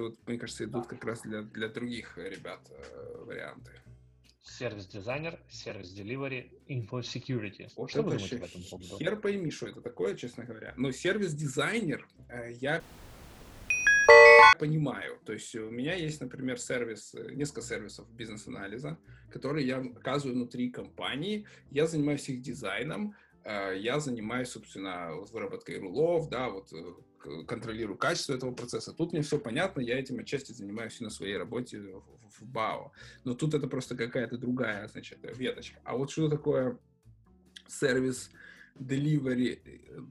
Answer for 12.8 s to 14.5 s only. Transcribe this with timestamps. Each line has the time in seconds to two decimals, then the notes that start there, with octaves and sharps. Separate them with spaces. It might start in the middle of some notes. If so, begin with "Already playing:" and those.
13.70 D#7
13.87 G#6
14.09 A#4 D5 A5 C#6 B6
14.25 C#7
14.39 A5 C6 C#6 F#6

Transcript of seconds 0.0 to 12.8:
вот, мне кажется, идут как раз для, для других ребят э, варианты сервис-дизайнер, сервис-деливери, инфо-секьюрити. Вот что вы думаете об этом поводу? Хер пойми, что это такое, честно говоря. Но сервис-дизайнер э, я